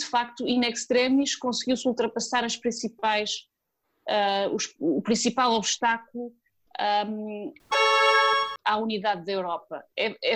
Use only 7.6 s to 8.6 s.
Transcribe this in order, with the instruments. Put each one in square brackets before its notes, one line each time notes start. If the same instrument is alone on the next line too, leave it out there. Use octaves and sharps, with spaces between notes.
[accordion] A4 [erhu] C#5 [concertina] C#6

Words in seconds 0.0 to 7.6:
de facto, in extremis, conseguiu-se ultrapassar as principais, uh, os, o principal obstáculo um,